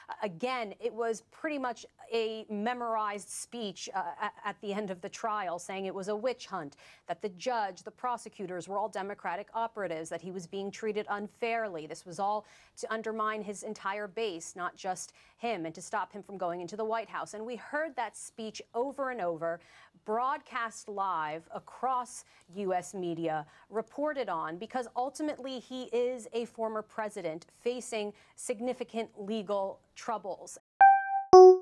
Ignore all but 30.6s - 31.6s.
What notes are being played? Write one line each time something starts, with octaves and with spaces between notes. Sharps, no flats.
G5
F#4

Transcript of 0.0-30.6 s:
Again, it was pretty much a memorized speech uh, at the end of the trial saying it was a witch hunt, that the judge, the prosecutors were all Democratic operatives, that he was being treated unfairly. This was all to undermine his entire base, not just him, and to stop him from going into the White House. And we heard that speech over and over, broadcast live across U.S. media, reported on, because ultimately he is a former president facing significant legal troubles.